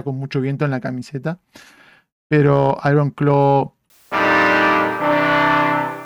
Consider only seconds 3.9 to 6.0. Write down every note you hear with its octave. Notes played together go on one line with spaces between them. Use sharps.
F2 A#2 G3 D4 D#4
C3 E3 D4